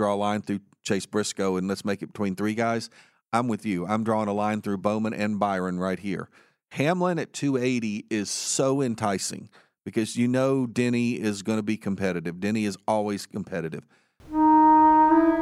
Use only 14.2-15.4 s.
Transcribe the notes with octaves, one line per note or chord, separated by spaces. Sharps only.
D#4
E4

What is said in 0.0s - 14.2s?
to draw a line through Chase Briscoe and let's make it between three guys. I'm with you. I'm drawing a line through Bowman and Byron right here. Hamlin at 280 is so enticing because you know Denny is going to be competitive. Denny is always competitive.